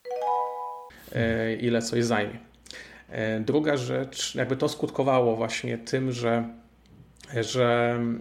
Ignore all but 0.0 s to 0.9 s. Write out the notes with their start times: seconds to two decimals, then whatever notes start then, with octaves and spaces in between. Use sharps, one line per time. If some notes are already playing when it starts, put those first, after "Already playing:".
0.05 B4
0.11 F#5
0.16 D#5
0.22 G#5
0.27 B5